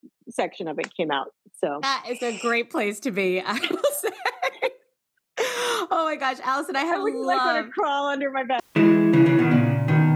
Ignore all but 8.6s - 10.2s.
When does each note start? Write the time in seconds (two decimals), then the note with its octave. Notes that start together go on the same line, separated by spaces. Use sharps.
8.76 E3 G#3
9.13 C#3 E3
9.26 C#3 E3
9.39 B2 D#3
9.51 A#2 C#3
9.88 B2 D#3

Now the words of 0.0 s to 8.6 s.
section of it came out. So that is a great place to be. I will say. Oh my gosh, Allison, I have I wouldn't like want to crawl under my bed.